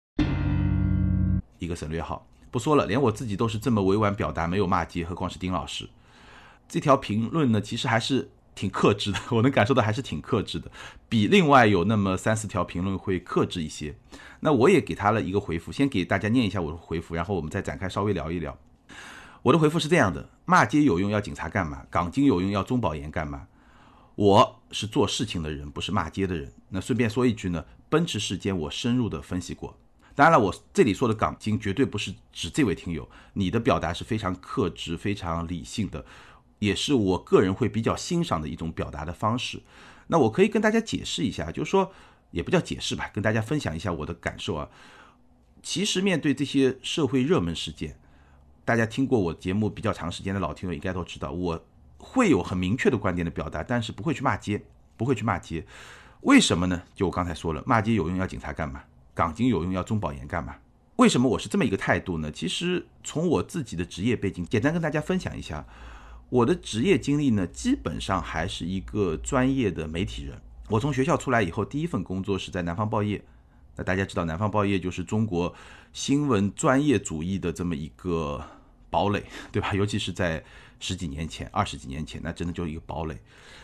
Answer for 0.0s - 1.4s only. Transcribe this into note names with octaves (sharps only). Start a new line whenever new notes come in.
F#1 B1 E2 D4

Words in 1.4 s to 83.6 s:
一个省略号不说了，连我自己都是这么委婉表达，没有骂街，何况是丁老师？这条评论呢，其实还是。挺克制的， 我能感受到还是挺克制的，比另外有那么三四条评论会克制一些。那我也给他了一个回复，先给大家念一下我的回复，然后我们再展开稍微聊一聊。我的回复是这样的：骂街有用，要警察干嘛？港金有用，要中保研干嘛？我是做事情的人，不是骂街的人。那顺便说一句呢，奔驰事件我深入的分析过。当然了，我这里说的港金绝对不是指这位听友，你的表达是非常克制、非常理性的。也是我个人会比较欣赏的一种表达的方式。那我可以跟大家解释一下，就是说也不叫解释吧，跟大家分享一下我的感受啊。其实面对这些社会热门事件，大家听过我节目比较长时间的老听友应该都知道，我会有很明确的观点的表达，但是不会去骂街，不会去骂街。为什么呢？就我刚才说了，骂街有用，要警察干嘛？港警有用，要中保研干嘛？为什么我是这么一个态度呢？其实从我自己的职业背景，简单跟大家分享一下。我的职业经历呢，基本上还是一个专业的媒体人。我从学校出来以后，第一份工作是在南方报业。那大家知道，南方报业就是中国新闻专业主义的这么一个堡垒，对吧？尤其是在十几年前、二十几年前，那真的就是一个堡垒。